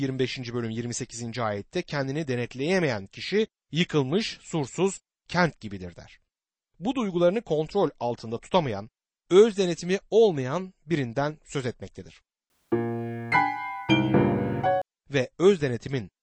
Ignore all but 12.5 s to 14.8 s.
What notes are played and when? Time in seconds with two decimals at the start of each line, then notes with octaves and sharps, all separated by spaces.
12.72 A#2
13.32 G5 G#5 B5 F#6 B6 C7
13.89 C2 G#2 D7 G7
14.14 C#2 G2 A#2 C#3
14.63 C#5 F#5